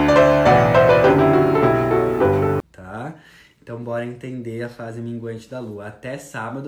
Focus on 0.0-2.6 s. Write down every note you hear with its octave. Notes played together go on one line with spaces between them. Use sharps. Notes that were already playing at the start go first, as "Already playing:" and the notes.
Already playing: D2 D3
D5
C5 E5
B1 A2 E3 D5 F#5
C5 E5
B4 D5
F#1 F#2 D3 G4 B4
E4 G4
F#4
A4
B1 B2 E4 G4
F#4 A4
G1 G2 D3 G4 B4
A4